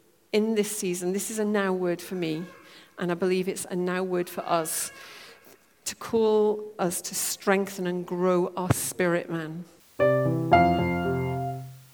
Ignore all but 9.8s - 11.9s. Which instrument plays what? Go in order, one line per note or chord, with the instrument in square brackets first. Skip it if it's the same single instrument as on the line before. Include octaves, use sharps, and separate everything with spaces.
[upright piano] C3 D5
E3
F2 F5
F2
C3